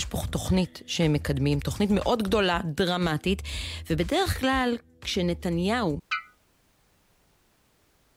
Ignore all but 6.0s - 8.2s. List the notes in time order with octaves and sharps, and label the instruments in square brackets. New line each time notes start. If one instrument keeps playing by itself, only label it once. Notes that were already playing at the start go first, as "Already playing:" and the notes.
[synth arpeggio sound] D#6 E6 F#6 B6 C7 D7